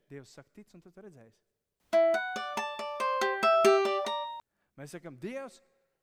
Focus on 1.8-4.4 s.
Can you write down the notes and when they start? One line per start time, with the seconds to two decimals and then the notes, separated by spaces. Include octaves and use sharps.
1.93 E4
2.14 F#5
2.36 D5
2.57 A5
2.79 D5
3.00 C5
3.21 G4
3.43 E5
3.65 G4
3.85 D5
4.06 A#5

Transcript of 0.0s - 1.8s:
Dievs saka, tic, un tu redzēsi.